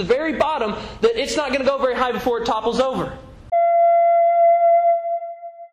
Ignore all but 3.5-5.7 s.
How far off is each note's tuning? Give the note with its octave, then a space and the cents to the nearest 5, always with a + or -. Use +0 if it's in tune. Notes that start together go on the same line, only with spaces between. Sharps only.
F5 -40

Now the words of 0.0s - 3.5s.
very bottom, that it's not going to go very high before it topples over.